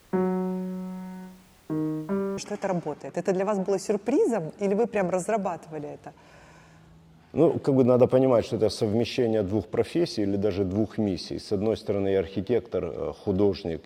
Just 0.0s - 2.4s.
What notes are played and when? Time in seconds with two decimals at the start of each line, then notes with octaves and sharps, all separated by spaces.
0.13 F#3
1.70 D#3
2.09 G3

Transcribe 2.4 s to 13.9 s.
что это работает? Это для вас было сюрпризом или вы прям разрабатывали это? Ну, как бы надо понимать, что это совмещение двух профессий или даже двух миссий. С одной стороны, я архитектор, э, художник